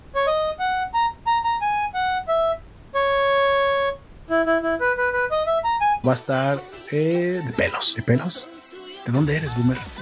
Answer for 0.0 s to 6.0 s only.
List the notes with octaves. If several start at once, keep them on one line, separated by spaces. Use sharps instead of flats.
C#5
D#5
F#5
A#5
A#5
A#5
G#5
F#5
E5
C#5
E4
E4
E4
B4
B4
B4
D#5
E5
A#5
G#5